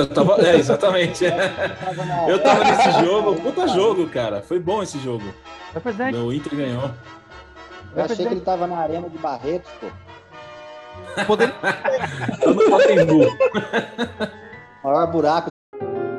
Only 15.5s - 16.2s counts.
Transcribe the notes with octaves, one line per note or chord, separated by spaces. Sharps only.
G#4
A#2 G4
F4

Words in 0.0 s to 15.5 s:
eu tava, é, exatamente. Eu tava nesse jogo, puta jogo, cara. Foi bom esse jogo. O Inter ganhou. Eu achei que ele tava na arena de Barretos, pô. Poderia Tô no Pacaembu. Maior buraco